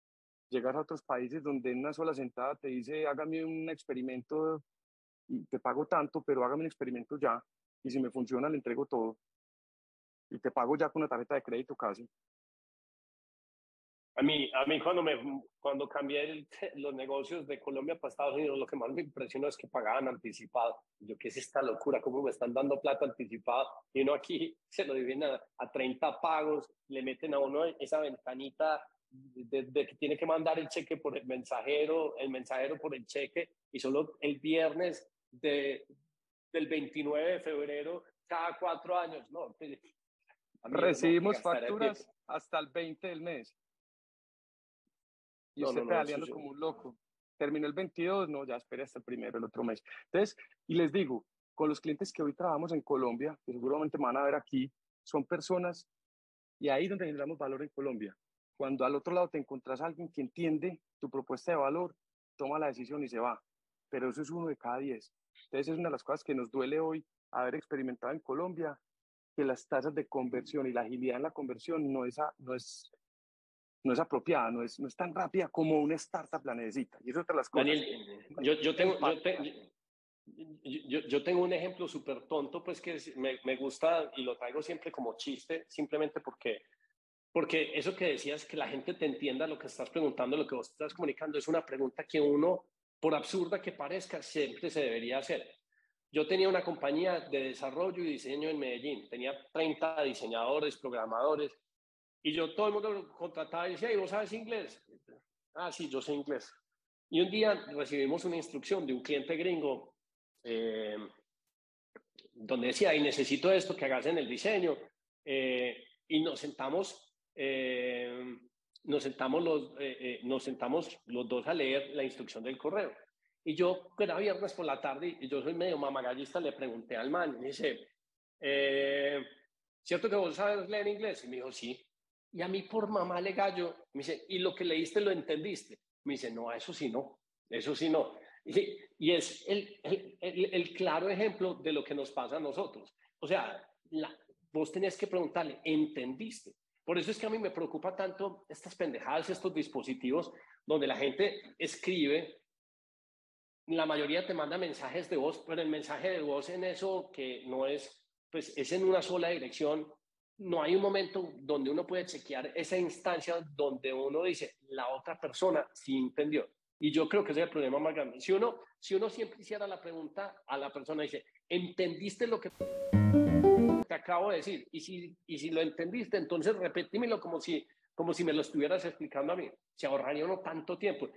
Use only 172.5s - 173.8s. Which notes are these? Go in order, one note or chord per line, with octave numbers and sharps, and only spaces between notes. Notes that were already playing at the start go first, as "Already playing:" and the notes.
C#5
G#2
D4
E2
G4
A#3
E4